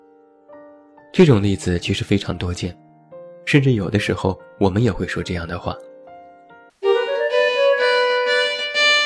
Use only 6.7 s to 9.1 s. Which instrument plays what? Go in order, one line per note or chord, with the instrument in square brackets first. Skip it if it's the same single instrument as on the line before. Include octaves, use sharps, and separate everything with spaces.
[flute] G4 [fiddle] A#4
[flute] B4
C#5
D5
[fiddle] B4 [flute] D5
[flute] C#5
[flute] B4 [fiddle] D5
[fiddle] D5
D5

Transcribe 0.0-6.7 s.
这种例子其实非常多见，甚至有的时候我们也会说这样的话。